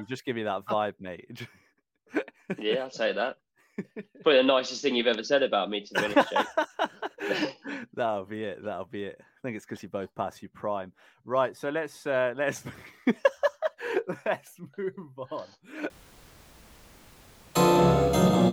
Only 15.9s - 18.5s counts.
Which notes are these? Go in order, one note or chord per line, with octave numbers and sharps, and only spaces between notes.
F2 D3 F4 A4 B4 D#5
C#2 G2
A1 F#2 D#4 F5
B1 A#2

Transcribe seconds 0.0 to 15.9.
You just give me that vibe, mate. yeah, I'll say that. Probably the nicest thing you've ever said about me, to be honest, Jake. That'll be it. That'll be it. I think it's because you both pass your prime. Right. So let's uh, let's let's move on.